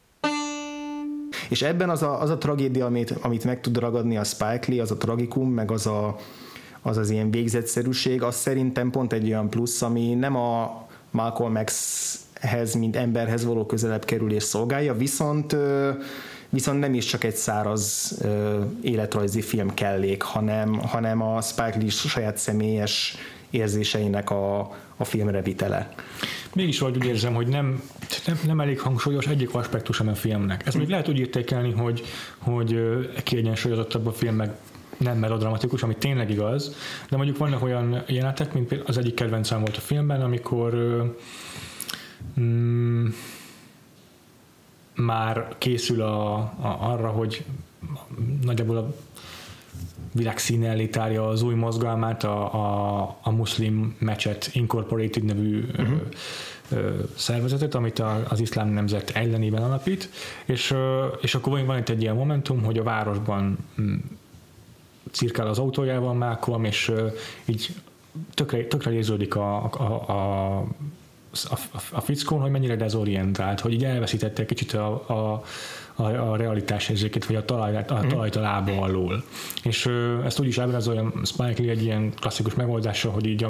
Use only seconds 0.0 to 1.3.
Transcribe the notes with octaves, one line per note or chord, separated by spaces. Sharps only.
D4